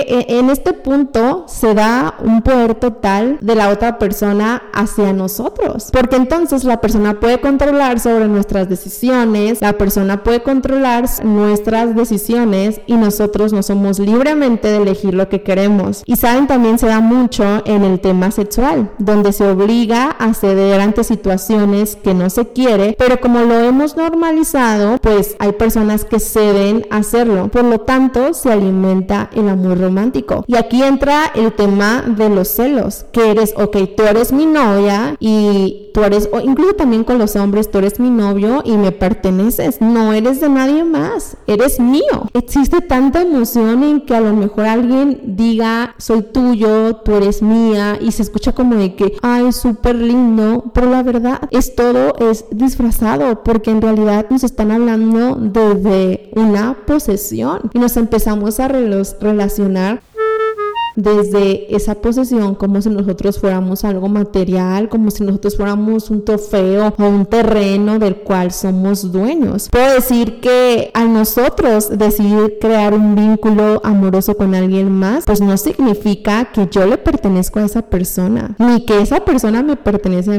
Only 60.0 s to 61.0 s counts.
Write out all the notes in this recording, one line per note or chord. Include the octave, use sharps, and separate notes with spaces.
A4
A4
G#4
A#5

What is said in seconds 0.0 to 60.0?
E, en este punto se da un poder total de la otra persona hacia nosotros, porque entonces la persona puede controlar sobre nuestras decisiones, la persona puede controlar nuestras decisiones y nosotros no somos libremente de elegir lo que queremos. Y saben, también se da mucho en el tema sexual, donde se obliga a ceder ante situaciones que no se quiere, pero como lo hemos normalizado, pues hay personas que ceden a hacerlo. Por lo tanto, se alimenta el amor romántico. Y aquí entra el tema de los celos, que eres, ok, tú eres mi novia y tú eres, o incluso también con los hombres, tú eres mi novio y me perteneces, no eres de nadie más, eres mío. Existe tanta emoción en que a lo mejor alguien diga, soy tuyo, tú eres mía, y se escucha como de que, ay, súper lindo, pero la verdad es todo, es disfrazado, porque en realidad nos están hablando desde una posesión y nos empezamos a relacionar